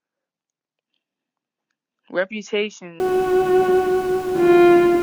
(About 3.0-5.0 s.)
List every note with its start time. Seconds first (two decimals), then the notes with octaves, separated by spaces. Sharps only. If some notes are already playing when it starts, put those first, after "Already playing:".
Already playing: F#4
4.38 F4